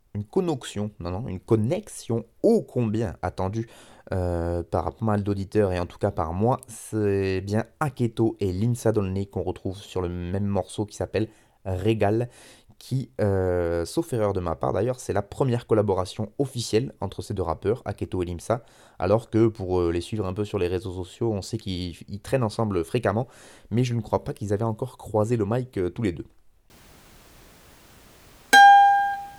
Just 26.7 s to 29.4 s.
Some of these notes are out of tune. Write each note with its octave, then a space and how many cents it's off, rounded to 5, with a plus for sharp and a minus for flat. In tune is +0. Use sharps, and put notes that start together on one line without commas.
G5 +40